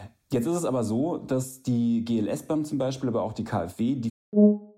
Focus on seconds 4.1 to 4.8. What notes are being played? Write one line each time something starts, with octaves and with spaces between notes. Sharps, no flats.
G#3